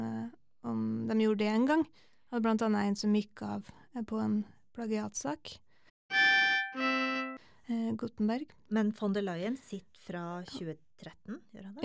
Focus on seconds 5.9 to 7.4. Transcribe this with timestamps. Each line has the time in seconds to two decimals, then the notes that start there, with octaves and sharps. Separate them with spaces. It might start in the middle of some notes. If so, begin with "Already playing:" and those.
6.12 G5 A6
6.75 C4 E5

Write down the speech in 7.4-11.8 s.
Gutenberg. Men von der Leyen sitter fra 2013, gjør han det?